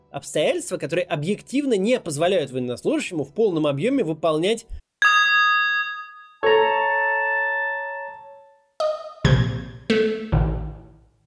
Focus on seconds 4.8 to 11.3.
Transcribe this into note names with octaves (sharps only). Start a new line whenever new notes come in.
D#6 G#6
A4 C#5 A5 A#5
D#5
A#1 C3 G6 G#6
A3
A1 D#3